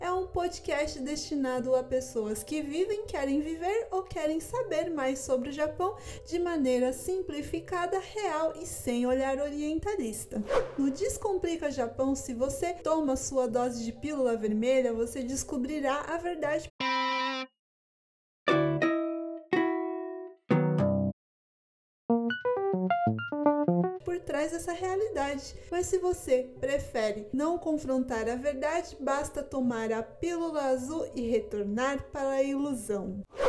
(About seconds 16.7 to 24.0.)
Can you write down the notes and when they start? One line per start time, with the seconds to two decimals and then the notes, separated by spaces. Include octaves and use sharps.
16.81 C4 B5
18.48 D2 E4 F#4 C5 D5
18.82 E4 D#5
19.53 E4 F#4
20.51 D#3 F#3 B3
20.78 C2 G2
22.10 A#3
22.30 F#6
22.45 B4
22.57 G4
22.73 F#3
22.90 F5
23.07 A2
23.19 F6
23.32 D4
23.46 D4
23.68 F3
23.84 F#4